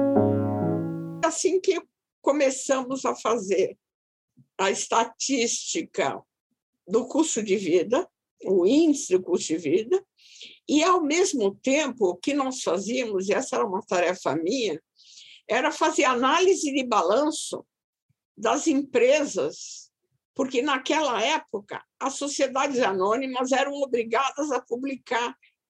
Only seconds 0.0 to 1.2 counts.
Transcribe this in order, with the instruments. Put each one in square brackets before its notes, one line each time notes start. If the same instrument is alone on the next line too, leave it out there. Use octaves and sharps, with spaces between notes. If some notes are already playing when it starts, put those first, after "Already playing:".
Already playing: [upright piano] A#2 C#4
G#2
E3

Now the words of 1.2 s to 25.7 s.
assim que começamos a fazer a estatística do custo de vida, o índice do custo de vida, e, ao mesmo tempo, o que nós fazíamos, e essa era uma tarefa minha, era fazer análise de balanço das empresas, porque naquela época as sociedades anônimas eram obrigadas a publicar